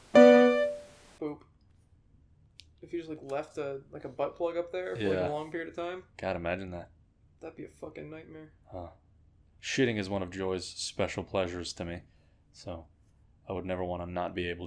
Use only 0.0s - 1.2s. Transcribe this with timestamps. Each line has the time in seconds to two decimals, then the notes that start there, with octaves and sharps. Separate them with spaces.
0.15 B3 D5